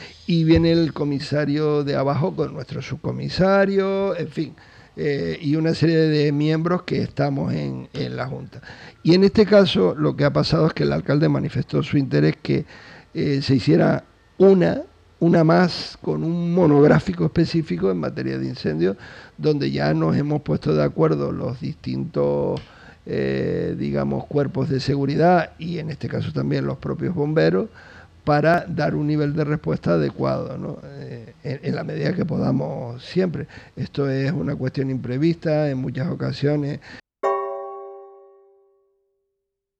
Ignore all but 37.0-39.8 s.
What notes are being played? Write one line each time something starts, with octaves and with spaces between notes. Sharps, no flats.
G4 C#5 E5 G5 B5 C#6